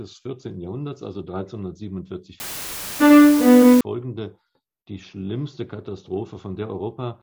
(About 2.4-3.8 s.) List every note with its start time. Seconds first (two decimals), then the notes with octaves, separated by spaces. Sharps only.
3.00 D4
3.40 B3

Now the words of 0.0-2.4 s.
des 14. Jahrhunderts, also 1347